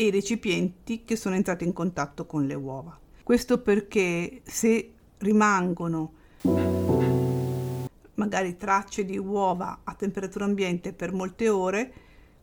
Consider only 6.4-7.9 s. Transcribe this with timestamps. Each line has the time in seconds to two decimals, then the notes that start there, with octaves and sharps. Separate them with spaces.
6.45 F#2 F#3 B3 E4
6.88 C3 F#3 B3 F#4 A4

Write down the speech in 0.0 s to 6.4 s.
i recipienti che sono entrati in contatto con le uova. Questo perché se rimangono